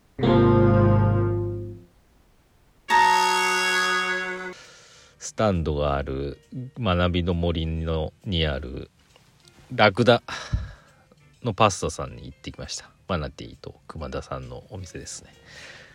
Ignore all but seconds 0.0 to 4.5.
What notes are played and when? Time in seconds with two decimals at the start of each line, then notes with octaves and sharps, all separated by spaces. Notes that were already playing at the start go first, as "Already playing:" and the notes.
0.19 G#1 C3 F3 A#3
2.90 F#3 C#5 A5 A#5 D#6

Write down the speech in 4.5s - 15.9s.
スタンドがある学びの森のにあるラクダのパスタさんに行ってきました。マナティと熊田さんのお店ですね。